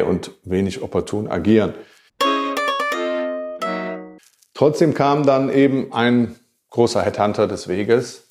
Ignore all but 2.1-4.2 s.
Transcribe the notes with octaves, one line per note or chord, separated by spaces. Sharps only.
C#4 E4 G#4 C5 C#5 D#5
D5
C#5
D5
C4 F4 A4 D#5
F#3 A#3 D#4 E5